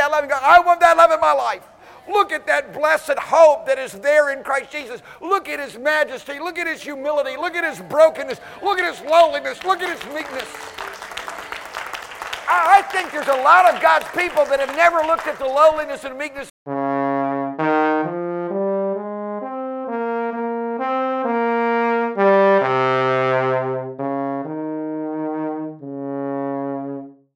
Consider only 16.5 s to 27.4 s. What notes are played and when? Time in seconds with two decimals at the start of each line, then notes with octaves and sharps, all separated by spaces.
16.68 C#3
17.59 D#3
18.05 F3
18.51 G3
18.96 G#3
19.42 C4
19.88 A#3
20.33 A#3
20.79 C4
21.25 A#3
22.17 G3
22.62 C3
23.99 C#3
24.45 D#3
25.82 C#3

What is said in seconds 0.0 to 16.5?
that love and go, I want that love in my life. Look at that blessed hope that is there in Christ Jesus. Look at his majesty. Look at his humility. Look at his brokenness. Look at his lowliness. Look at his meekness. I think there's a lot of God's people that have never looked at the lowliness and meekness